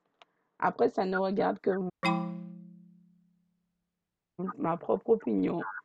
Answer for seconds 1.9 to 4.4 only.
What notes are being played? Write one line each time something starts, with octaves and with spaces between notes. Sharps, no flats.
F3 G#3 E4 G5 B5 D6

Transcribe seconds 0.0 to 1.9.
Après, ça ne regarde que